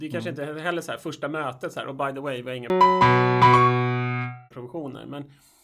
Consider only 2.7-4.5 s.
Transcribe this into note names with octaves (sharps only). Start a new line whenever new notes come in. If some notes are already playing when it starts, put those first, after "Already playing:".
Already playing: F#3
B5
B2 B5
B2 B5
C#6